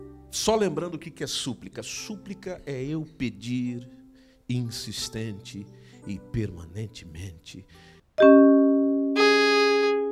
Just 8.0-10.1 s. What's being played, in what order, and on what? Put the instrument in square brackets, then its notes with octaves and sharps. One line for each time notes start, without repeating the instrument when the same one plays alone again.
[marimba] C#4 G4 D#5
[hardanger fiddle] G#4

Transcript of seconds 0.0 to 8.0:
Só lembrando o que é súplica: súplica é eu pedir insistente e permanentemente,